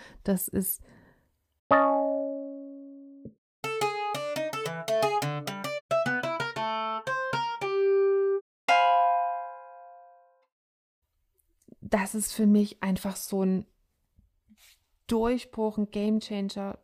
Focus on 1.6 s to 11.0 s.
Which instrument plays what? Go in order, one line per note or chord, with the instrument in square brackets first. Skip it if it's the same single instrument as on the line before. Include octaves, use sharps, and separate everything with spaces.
[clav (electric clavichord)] C#4 D#5 A5
[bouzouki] A4
G#4
D4
D#4
A4
E3
A3
G#4
D3
G3
D5
E5
B3
E4
A#4
A3
C5
A#4
G4
[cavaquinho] C5 F5 G#5 B5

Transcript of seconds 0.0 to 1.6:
Das ist,